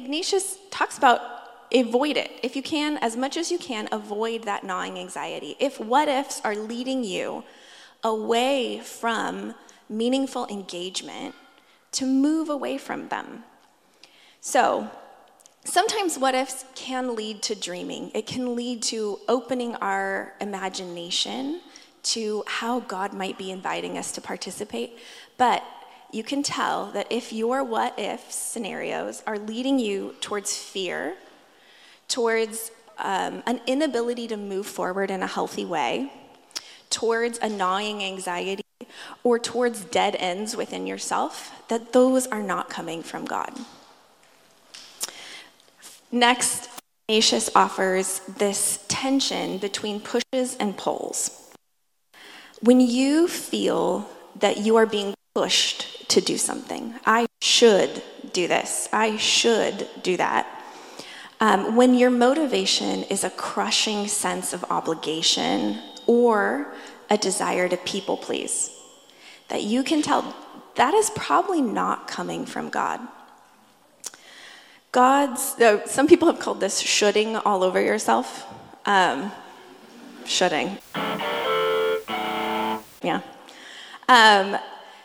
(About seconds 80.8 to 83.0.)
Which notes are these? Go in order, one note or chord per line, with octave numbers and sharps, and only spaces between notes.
D3 F3 G#3 A3 C#4
A#4 D5 E5 F#5 G5 A#5
A4 C5
A2 F#5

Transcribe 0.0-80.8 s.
Ignatius talks about avoid it. If you can, as much as you can, avoid that gnawing anxiety. If what ifs are leading you away from meaningful engagement, to move away from them. So, sometimes what ifs can lead to dreaming, it can lead to opening our imagination to how God might be inviting us to participate. But you can tell that if your what if scenarios are leading you towards fear, towards um, an inability to move forward in a healthy way, towards a gnawing anxiety, or towards dead ends within yourself, that those are not coming from God. Next, Ignatius offers this tension between pushes and pulls. When you feel that you are being pushed to do something, I should do this, I should do that, um, when your motivation is a crushing sense of obligation or a desire to people please, that you can tell that is probably not coming from God. God's, uh, some people have called this shoulding all over yourself. Um, shoulding,